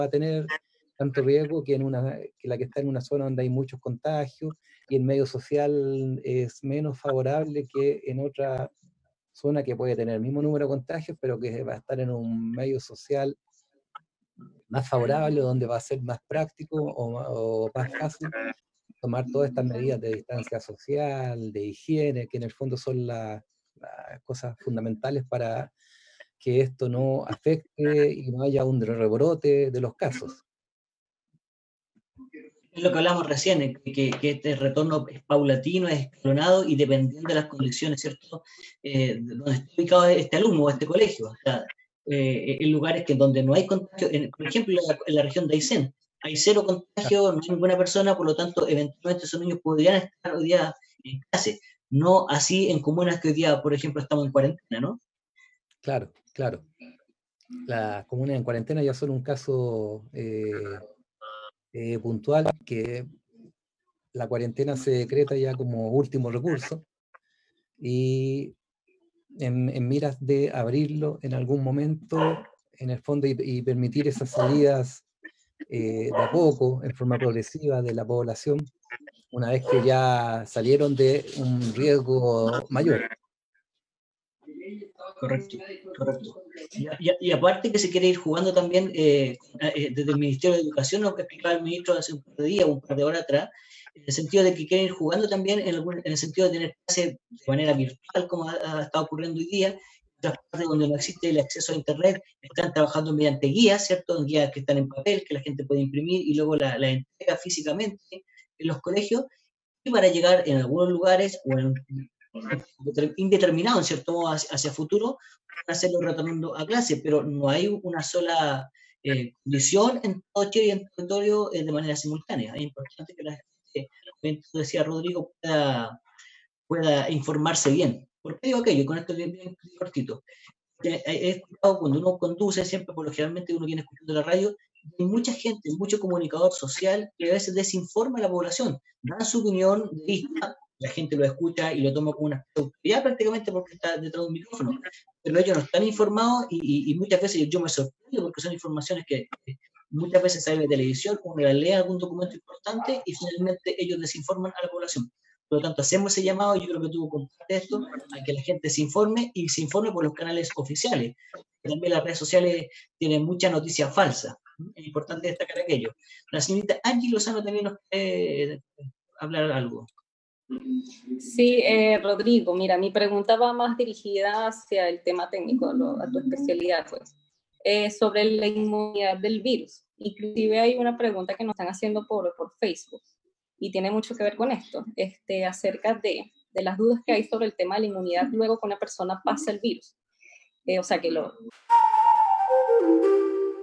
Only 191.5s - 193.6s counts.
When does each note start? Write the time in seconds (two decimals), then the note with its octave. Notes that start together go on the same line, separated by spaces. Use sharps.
191.70 A#5
191.79 A5
191.92 A5
192.03 A#5
192.15 A5
192.26 G5
192.38 G5
192.49 C5
192.68 A#4
192.80 F4
192.84 E4
193.02 G4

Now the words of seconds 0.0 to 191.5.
a tener tanto riesgo que, en una, que la que está en una zona donde hay muchos contagios y el medio social es menos favorable que en otra zona que puede tener el mismo número de contagios, pero que va a estar en un medio social más favorable, donde va a ser más práctico o, más fácil tomar todas estas medidas de distancia social, de higiene, que en el fondo son las cosas fundamentales para que esto no afecte y no haya un rebrote de los casos. Es lo que hablamos recién, que, que, este retorno es paulatino, es escalonado y dependiendo de las condiciones, ¿cierto? Eh, donde está ubicado este alumno o este colegio. O sea, eh, en lugares que donde no hay contagio, por ejemplo, en la, región de Aysén, hay cero contagio, no hay ninguna persona, por lo tanto, eventualmente esos niños podrían estar hoy día en clase. No así en comunas que hoy día, por ejemplo, estamos en cuarentena, ¿no? Claro, claro. Las comunas en cuarentena ya son un caso eh, eh, puntual que la cuarentena se decreta ya como último recurso y en, miras de abrirlo en algún momento, en el fondo, y, permitir esas salidas eh, de a poco, en forma progresiva, de la población, una vez que ya salieron de un riesgo mayor. Correcto, correcto. Y, aparte que se quiere ir jugando también eh, eh, desde el Ministerio de Educación, lo que explicaba el ministro hace un par de días, un par de horas atrás, en el sentido de que quieren ir jugando también en, el sentido de tener clases de manera virtual, como ha, estado ocurriendo hoy día, en otras partes donde no existe el acceso a Internet, están trabajando mediante guías, ¿cierto? Guías que están en papel, que la gente puede imprimir y luego la, entrega físicamente en los colegios, y para llegar en algunos lugares o en indeterminado, en cierto modo, hacia, futuro, hacerlo retornando a clase, pero no hay una sola eh, condición en todo Chile y en territorio eh, de manera simultánea. Es importante que la como decía Rodrigo, pueda, informarse bien. ¿Por qué digo aquello? Con esto bien, bien cortito. He escuchado cuando uno conduce, siempre, por lo generalmente uno viene escuchando la radio, hay mucha gente, mucho comunicador social que a veces desinforma a la población, da su opinión de vista, la gente lo escucha y lo toma como una autoridad prácticamente porque está detrás de un micrófono, pero ellos no están informados y, y muchas veces yo me sorprendo porque son informaciones que muchas veces sale de televisión, uno lee algún documento importante y finalmente ellos desinforman a la población. Por lo tanto, hacemos ese llamado, yo creo que tú compartes esto, a que la gente se informe y se informe por los canales oficiales. También las redes sociales tienen mucha noticia falsa. Es importante destacar aquello. La señorita Angie Lozano también nos quiere hablar algo. Sí, eh, Rodrigo, mira, mi pregunta va más dirigida hacia el tema técnico, a tu especialidad, pues, eh, sobre la inmunidad del virus. Inclusive hay una pregunta que nos están haciendo por, por Facebook y tiene mucho que ver con esto, este, acerca de, de las dudas que hay sobre el tema de la inmunidad luego que una persona pasa el virus, eh, o sea, que lo,